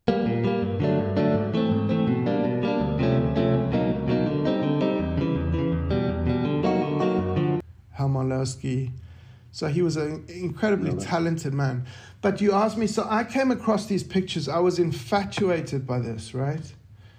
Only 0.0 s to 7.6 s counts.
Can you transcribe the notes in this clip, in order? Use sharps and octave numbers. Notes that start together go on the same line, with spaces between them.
G3 A#3
A#2
G3 A#3
G2
D3 F#3 A3 D4
G2
D3 F#3 A3 D4
G#2
E3 A3 C4
G#2
E3 A3 C4
B2
G3 A#3 D4
B2
G3 A#3 D4
D2
C3 F3 A3 C#4
D2
C3 F3 A3 C#4
C#2
B2 F#3 A#3 D#4
C#2
B2 F#3 A#3 D#4
D3
G3 C4 D#4
D3
G3 C4 D#4
E2
C#3 E3
E2
C#3 E3
E2
B2 G3
E2
B2 G3
D3
F#3 A#3 D#4 F#4
D3
F#3 A#3 D#4 F#4
F#2
D3 F3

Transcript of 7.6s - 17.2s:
Helmar Lerski so he was an incredibly talented man. But you asked me so i came across these pictures. I was infatuated by this right?